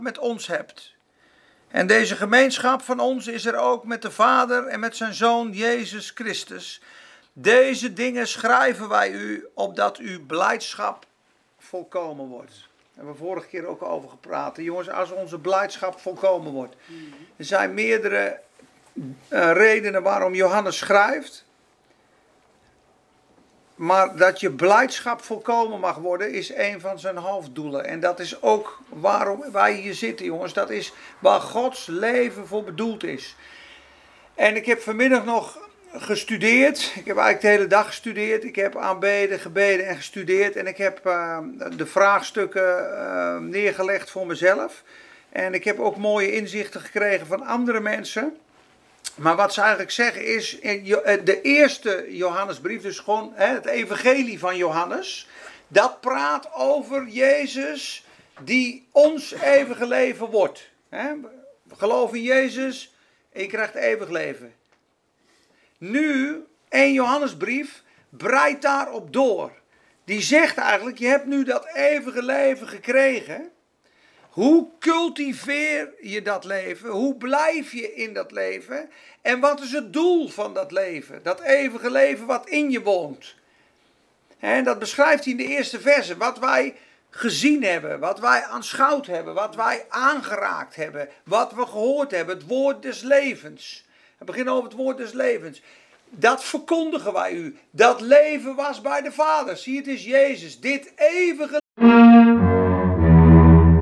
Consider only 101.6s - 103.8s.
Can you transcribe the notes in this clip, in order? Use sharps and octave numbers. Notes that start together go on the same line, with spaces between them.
A#3
F#2
E2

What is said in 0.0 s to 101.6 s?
met ons hebt. En deze gemeenschap van ons is er ook met de Vader en met zijn Zoon Jezus Christus. Deze dingen schrijven wij u, opdat uw blijdschap volkomen wordt. Daar hebben we vorige keer ook over gepraat. Jongens, als onze blijdschap volkomen wordt. Er zijn meerdere uh, redenen waarom Johannes schrijft. Maar dat je blijdschap volkomen mag worden is een van zijn hoofddoelen. En dat is ook waarom wij hier zitten, jongens. Dat is waar Gods leven voor bedoeld is. En ik heb vanmiddag nog gestudeerd. Ik heb eigenlijk de hele dag gestudeerd. Ik heb aanbeden, gebeden en gestudeerd. En ik heb uh, de vraagstukken uh, neergelegd voor mezelf. En ik heb ook mooie inzichten gekregen van andere mensen. Maar wat ze eigenlijk zeggen is, de eerste Johannesbrief, dus gewoon het evangelie van Johannes, dat praat over Jezus die ons eeuwige leven wordt. Geloof in Jezus en je krijgt eeuwig leven. Nu, een Johannesbrief breidt daarop door. Die zegt eigenlijk, je hebt nu dat eeuwige leven gekregen. Hoe cultiveer je dat leven? Hoe blijf je in dat leven? En wat is het doel van dat leven? Dat eeuwige leven wat in je woont. En dat beschrijft hij in de eerste verse. Wat wij gezien hebben, wat wij aanschouwd hebben, wat wij aangeraakt hebben, wat we gehoord hebben, het woord des levens. We beginnen over het woord des levens. Dat verkondigen wij u. Dat leven was bij de Vader. Zie, het is Jezus. Dit eeuwige